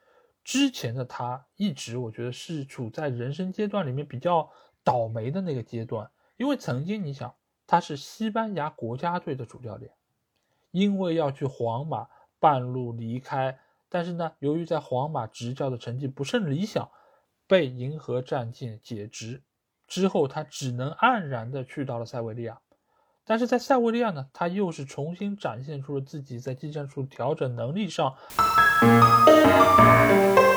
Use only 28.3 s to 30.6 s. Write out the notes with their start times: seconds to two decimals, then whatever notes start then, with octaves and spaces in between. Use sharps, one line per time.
28.39 E6
28.58 G#6
28.82 A#2
29.02 D#6
29.27 D#4
29.44 F#2
29.60 D6
29.78 A#1
30.09 G3
30.37 C5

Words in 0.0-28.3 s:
之前的他一直我觉得是处在人生阶段里面比较倒霉的那个阶段，因为曾经你想他是西班牙国家队的主教练，因为要去皇马半路离开，但是呢，由于在皇马执教的成绩不甚理想。被银河战舰解职之后，他只能黯然的去到了塞维利亚。但是在塞维利亚呢，他又是重新展现出了自己在技战术调整能力上